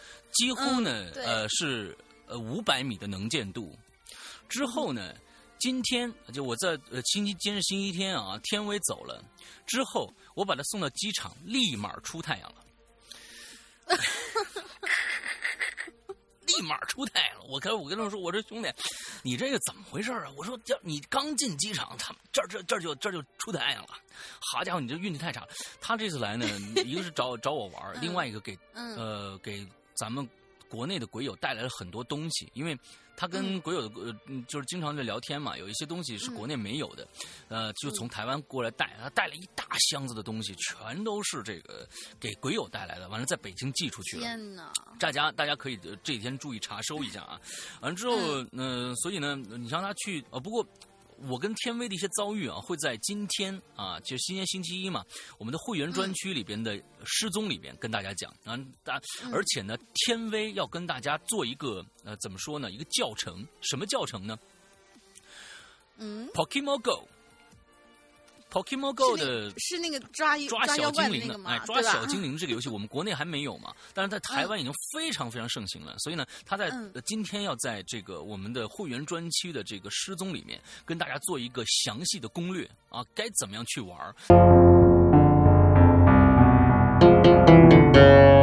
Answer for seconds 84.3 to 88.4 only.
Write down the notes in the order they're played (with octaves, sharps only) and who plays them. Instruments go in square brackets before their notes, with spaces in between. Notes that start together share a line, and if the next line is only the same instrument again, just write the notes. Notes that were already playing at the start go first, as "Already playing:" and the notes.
Already playing: [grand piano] F#1 [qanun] F3
[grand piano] F2
F#1
D3
F#1
F2
C2
B2
C2
[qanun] F3 [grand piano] G#3
[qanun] F3
[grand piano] C2
[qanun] E3
[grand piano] B2
[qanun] D3
[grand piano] F#1 [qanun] C#3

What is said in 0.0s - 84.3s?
几乎呢呃是呃五百米的能见度。之后呢，今天就我在呃星期今日星期天啊，天威走了之后，我把他送到机场，立马出太阳了。立马出太阳了！我跟我跟他说：“我说兄弟，你这个怎么回事啊？”我说：“叫你刚进机场，他这这这就这就出太阳了。好家伙，你这运气太差了！他这次来呢，一个是找找我玩，另外一个给呃给咱们。”国内的鬼友带来了很多东西，因为他跟鬼友的呃就是经常在聊天嘛，有一些东西是国内没有的，呃，就从台湾过来带，他带了一大箱子的东西，全都是这个给鬼友带来的，完了在北京寄出去了。天哪！大家大家可以这几天注意查收一下啊，完了之后，呃，所以呢，你让他去呃，不过。我跟天威的一些遭遇啊，会在今天啊，就今天星期一嘛，我们的会员专区里边的失踪里边跟大家讲啊，大而且呢，天威要跟大家做一个呃，怎么说呢？一个教程，什么教程呢？嗯，Pokemon Go。Pokemon Go 的是那个抓抓小精灵的，哎，抓小精灵这个游戏，我们国内还没有嘛，但是在台湾已经非常非常盛行了。所以呢，他在今天要在这个我们的会员专区的这个失踪里面，跟大家做一个详细的攻略啊，该怎么样去玩，